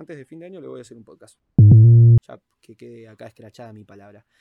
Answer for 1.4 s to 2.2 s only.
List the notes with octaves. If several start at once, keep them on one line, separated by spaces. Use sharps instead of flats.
G#2
A2
A#2